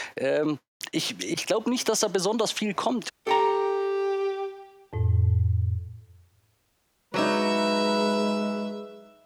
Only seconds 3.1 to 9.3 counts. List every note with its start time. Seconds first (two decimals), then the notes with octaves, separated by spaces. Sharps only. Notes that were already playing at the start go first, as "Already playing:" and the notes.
3.27 G4 A4 G5 A#5
4.93 F2 A2
7.14 F#3 G#3 D#4 B4 E5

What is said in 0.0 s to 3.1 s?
ähm, ich, ich glaube nicht, dass da besonders viel kommt.